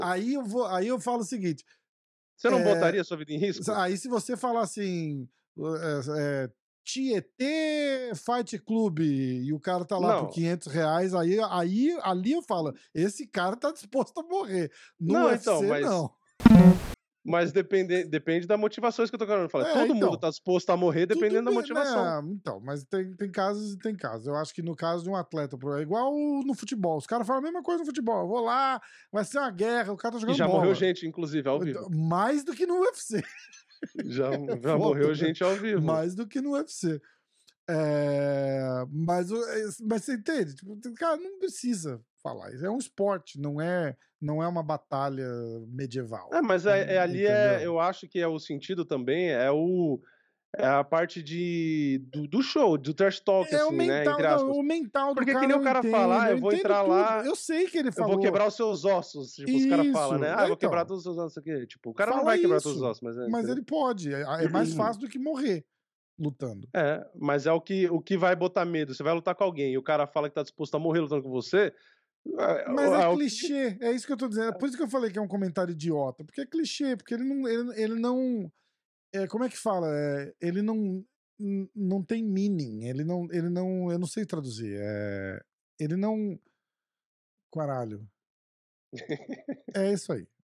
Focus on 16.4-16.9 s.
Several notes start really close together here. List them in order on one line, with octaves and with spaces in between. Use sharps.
A#3 A3 F3 F#3